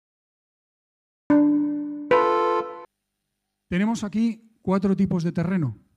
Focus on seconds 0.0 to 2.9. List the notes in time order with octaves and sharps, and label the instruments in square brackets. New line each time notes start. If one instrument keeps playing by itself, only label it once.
[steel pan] D4
[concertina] F4 A4 [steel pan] B4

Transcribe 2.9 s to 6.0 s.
Tenemos aquí cuatro tipos de terreno,